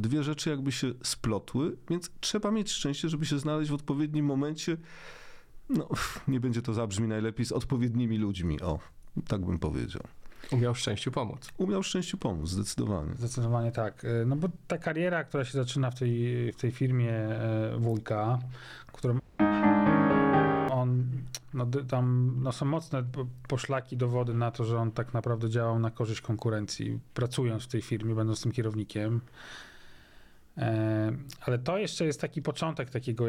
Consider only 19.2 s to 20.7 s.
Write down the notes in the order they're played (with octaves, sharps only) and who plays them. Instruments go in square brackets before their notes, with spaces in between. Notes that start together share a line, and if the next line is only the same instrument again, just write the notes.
[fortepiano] G#2 [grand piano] D#4
[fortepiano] G#2 [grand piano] D4
[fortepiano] D#3 [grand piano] C#4
[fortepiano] G#3 [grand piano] C#4
[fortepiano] D#3 [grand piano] G4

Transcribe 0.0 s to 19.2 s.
dwie rzeczy jakby się splotły, więc trzeba mieć szczęście, żeby się znaleźć w odpowiednim momencie. No, nie będzie to zabrzmi najlepiej z odpowiednimi ludźmi. O, tak bym powiedział. Umiał szczęściu pomóc. Umiał szczęściu pomóc, zdecydowanie. Zdecydowanie tak. E, No bo ta kariera, która się zaczyna w tej, w tej firmie e, wujka, którym